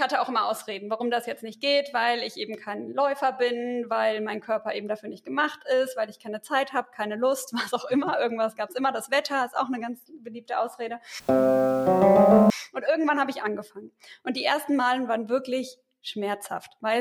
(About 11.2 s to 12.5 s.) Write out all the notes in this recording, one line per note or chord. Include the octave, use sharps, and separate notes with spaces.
C3
F#3
G3
G#3
A3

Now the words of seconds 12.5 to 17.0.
Und irgendwann habe ich angefangen. Und die ersten Malen waren wirklich schmerzhaft, weil